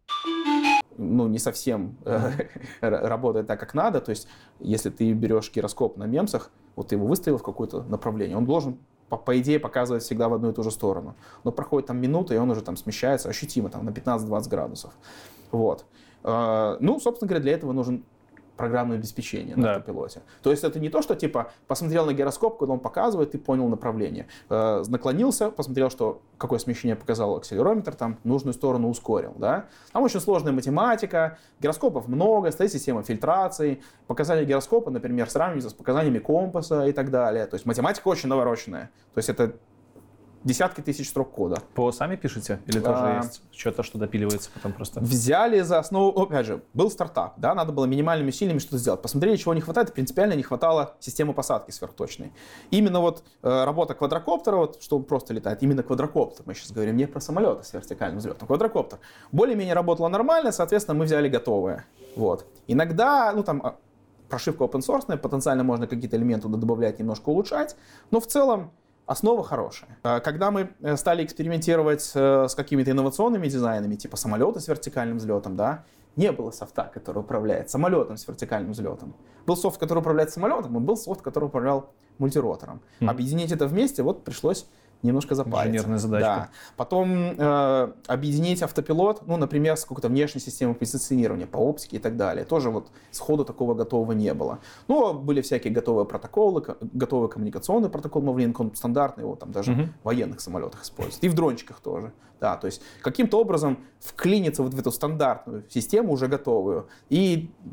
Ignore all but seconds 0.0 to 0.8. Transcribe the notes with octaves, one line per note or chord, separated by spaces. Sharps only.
D6
E4
D4
G#5